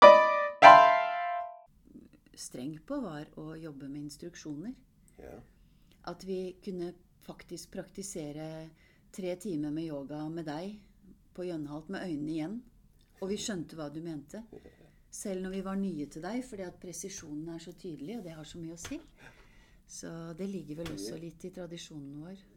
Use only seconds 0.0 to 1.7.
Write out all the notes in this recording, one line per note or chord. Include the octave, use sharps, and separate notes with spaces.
D5 D#5 B5 D6
E5 F5 G5 A5 B5 C6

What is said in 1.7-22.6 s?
streng på, var å jobbe med instruksjoner. Ja. At vi kunne faktisk praktisere tre timer med yoga med deg på Jønhalt med øynene igjen. Og vi skjønte hva du mente. Selv når vi var nye til deg, fordi at presisjonen er så tydelig, og det har så mye å si. Så det ligger vel også litt i tradisjonen vår.